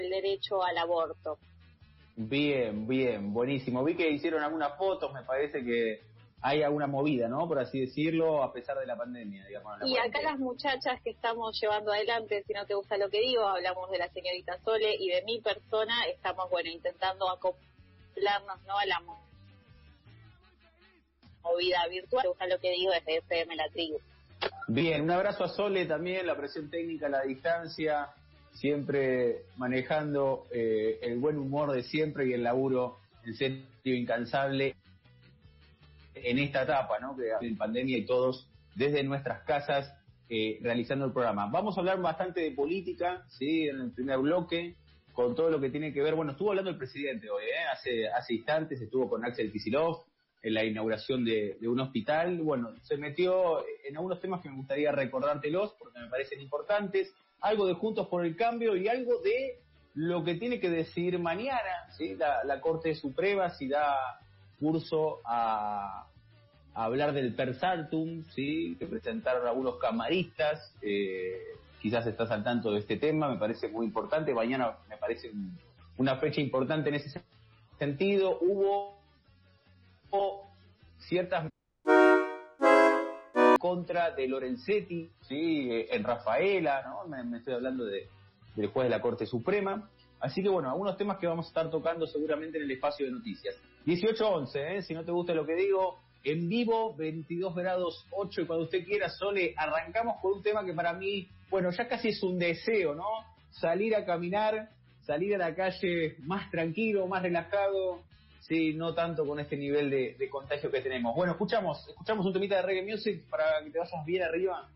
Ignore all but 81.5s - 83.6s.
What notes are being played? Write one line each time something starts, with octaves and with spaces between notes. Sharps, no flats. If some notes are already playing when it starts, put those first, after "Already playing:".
D#4 F#4 A#4
C#4 E4 G#4 C5 E5
B3 D#4 F#4 B4 D5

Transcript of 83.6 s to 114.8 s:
contra de Lorenzetti, ¿sí? en Rafaela, ¿no? Me, estoy hablando de, del juez de la Corte Suprema. Así que bueno, algunos temas que vamos a estar tocando seguramente en el espacio de noticias. 18-11, ¿eh? si no te gusta lo que digo, en vivo, 22 grados 8, y cuando usted quiera, Sole, arrancamos con un tema que para mí, bueno, ya casi es un deseo, ¿no? Salir a caminar, salir a la calle más tranquilo, más relajado, sí, no tanto con este nivel de, contagio que tenemos. Bueno, escuchamos, escuchamos un temita de reggae music para que te vayas bien arriba,